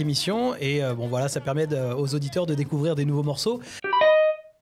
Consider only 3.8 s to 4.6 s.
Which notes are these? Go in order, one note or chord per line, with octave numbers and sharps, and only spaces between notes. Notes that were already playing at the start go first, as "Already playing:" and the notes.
G4
B5
D#5